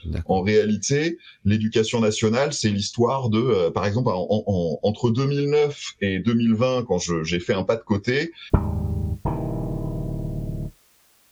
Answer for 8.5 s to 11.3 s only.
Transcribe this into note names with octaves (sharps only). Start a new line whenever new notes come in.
F#1 D#2 G#2 G3
D1 C3 D#3 E3